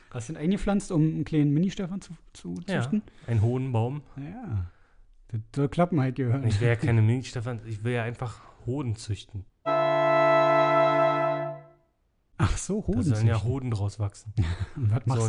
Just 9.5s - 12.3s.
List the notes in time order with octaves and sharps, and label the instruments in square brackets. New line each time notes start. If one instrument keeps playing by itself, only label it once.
[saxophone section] D3 F4 B4 E5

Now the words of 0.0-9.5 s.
Hast du den eingepflanzt, um einen kleinen Mini-Stefan zu, zu Ja. züchten? Ein hohen Baum. Ja. Das soll klappen halt gehören. Ich will ja keine Milchstefan, ich will ja einfach Hoden züchten.